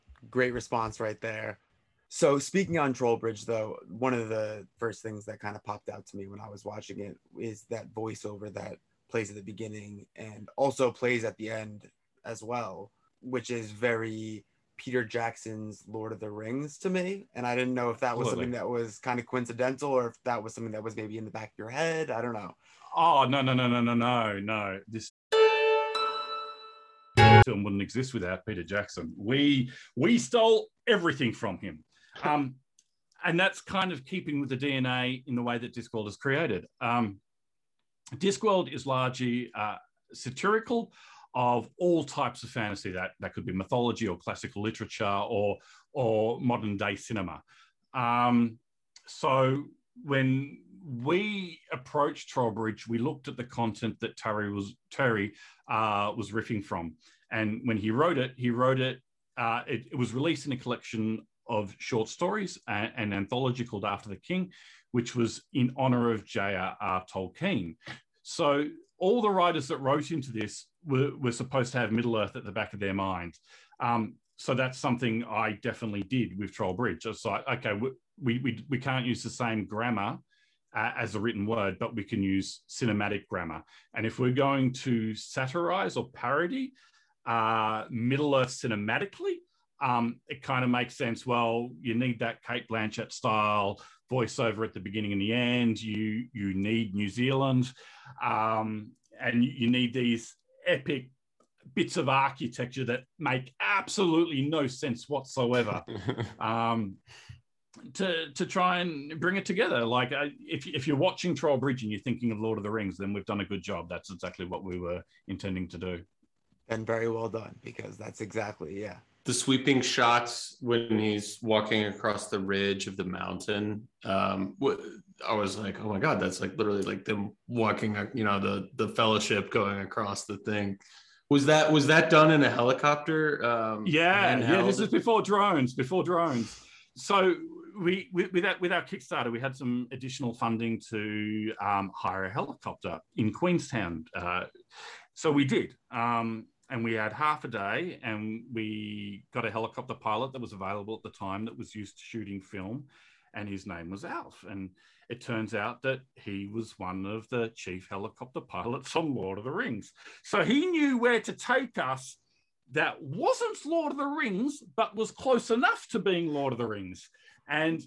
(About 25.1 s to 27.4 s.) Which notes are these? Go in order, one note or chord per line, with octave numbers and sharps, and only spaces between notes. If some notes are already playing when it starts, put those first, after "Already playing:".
A4 D5
E6
A2 F#4 G#4 A#4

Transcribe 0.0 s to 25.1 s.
great response right there. So speaking on Trollbridge, though, one of the first things that kind of popped out to me when I was watching it is that voiceover that plays at the beginning and also plays at the end as well, which is very Peter Jackson's Lord of the Rings to me. And I didn't know if that was Absolutely. something that was kind of coincidental or if that was something that was maybe in the back of your head. I don't know. Oh no, no, no, no, no, no, no. This